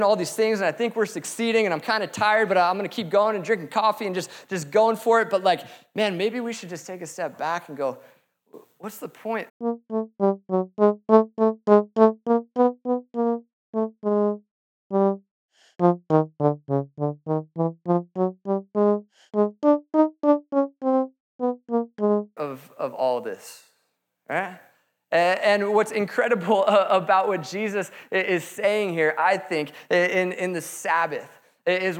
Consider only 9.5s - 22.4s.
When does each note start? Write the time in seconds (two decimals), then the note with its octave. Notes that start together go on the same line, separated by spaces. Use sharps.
9.62 A#3
9.91 A3
10.21 G3
10.50 F#3
10.79 G#3
11.09 A3
11.39 A3
11.68 G#3
11.97 A3
12.27 A#3
12.57 B3
12.86 B3
13.15 A#3
13.75 A3
14.04 G#3
14.92 G3
15.80 F3
16.10 D#3
16.40 D3
16.69 C#3
16.99 D3
17.28 D#3
17.57 E3
17.87 F3
18.17 F#3
18.47 G3
18.76 G#3
19.35 G#3
19.64 D4
19.94 D#4
20.24 D4
20.53 C#4
20.83 C4
21.41 B3
21.70 A#3
22.00 G#3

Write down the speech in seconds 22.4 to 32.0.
of, of all this? Right? And what's incredible about what Jesus is saying here, I think, in, in the Sabbath, is